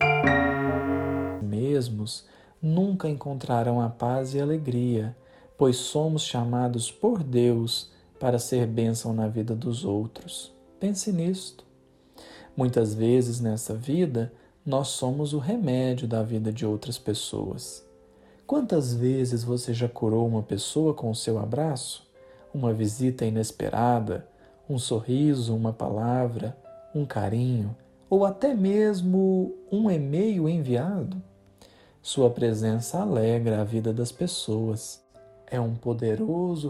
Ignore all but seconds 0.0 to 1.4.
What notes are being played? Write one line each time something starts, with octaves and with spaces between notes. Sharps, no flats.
D3 F5 D7
E2 C#3 A#6
F2
F#2